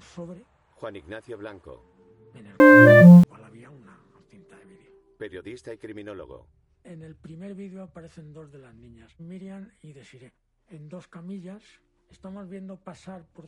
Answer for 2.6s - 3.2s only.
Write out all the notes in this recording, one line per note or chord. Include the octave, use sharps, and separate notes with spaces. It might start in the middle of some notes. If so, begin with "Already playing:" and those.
Already playing: D4 C5
A#2
G#3 D5
F3